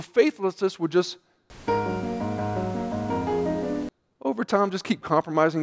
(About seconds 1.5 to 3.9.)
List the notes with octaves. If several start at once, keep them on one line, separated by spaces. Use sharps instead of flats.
G#2 A#4
F#3
A#3
G#2
G#2
F#3
A#3
G#2
F2 A#4
F3 G#4
G#3 D#4
B3 D4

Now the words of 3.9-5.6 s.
over time, just keep compromising